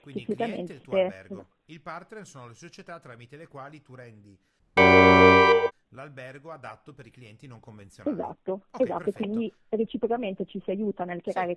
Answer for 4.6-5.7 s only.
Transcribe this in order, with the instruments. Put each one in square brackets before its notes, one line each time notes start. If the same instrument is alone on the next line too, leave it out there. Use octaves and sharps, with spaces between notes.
[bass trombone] F#2 [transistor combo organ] G4 B5 D6 [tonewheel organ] A#4 [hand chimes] D5 F#5 C#7